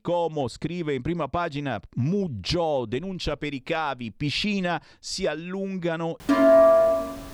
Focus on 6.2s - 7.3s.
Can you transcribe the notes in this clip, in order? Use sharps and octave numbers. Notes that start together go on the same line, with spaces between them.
A#3 C#4 E4 F4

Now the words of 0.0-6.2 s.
Como scrive in prima pagina Muggio, denuncia per i cavi, piscina, si allungano